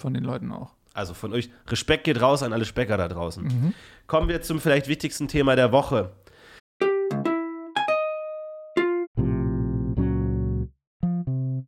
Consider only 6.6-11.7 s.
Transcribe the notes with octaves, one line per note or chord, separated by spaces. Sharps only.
G4
C#2
E4
G#5
D#5
F4
A#1 A2 C3 F3
C#2 A#2 F#3 C#4
F3
C3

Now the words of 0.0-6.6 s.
von den Leuten auch. Also von euch, Respekt geht raus an alle Specker da draußen. Kommen wir zum vielleicht wichtigsten Thema der Woche.